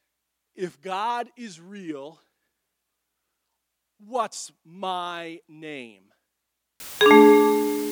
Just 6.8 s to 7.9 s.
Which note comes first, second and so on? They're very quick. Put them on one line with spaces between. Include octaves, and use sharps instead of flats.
G#4 D4 A3